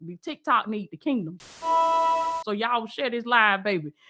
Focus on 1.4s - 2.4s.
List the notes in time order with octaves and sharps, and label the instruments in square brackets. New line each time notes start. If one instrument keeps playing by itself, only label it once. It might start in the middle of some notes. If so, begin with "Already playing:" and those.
[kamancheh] E5 B5